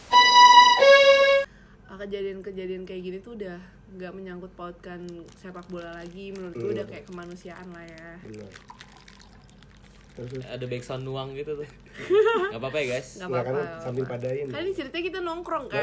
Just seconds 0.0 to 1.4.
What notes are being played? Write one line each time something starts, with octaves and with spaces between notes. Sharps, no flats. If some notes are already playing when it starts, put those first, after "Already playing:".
B5
C#5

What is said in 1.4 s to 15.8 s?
ah, kejadian-kejadian kayak gini tuh udah nggak menyangkut pautkan sepak bola lagi. Menurut gue udah kayak kemanusiaan lah ya. Terus. Ada backsound nuang gitu tuh. Gak apa-apa ya guys. Nggak Nggak, apa-apa. karena sambil nggak padain. Kan ini ceritanya kita nongkrong kan.